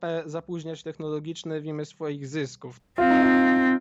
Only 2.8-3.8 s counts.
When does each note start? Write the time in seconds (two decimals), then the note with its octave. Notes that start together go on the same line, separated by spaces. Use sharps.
2.98 C4 F4
3.10 D#4
3.22 F4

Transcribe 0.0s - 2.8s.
zapóźniać technologiczne w imię swoich zysków.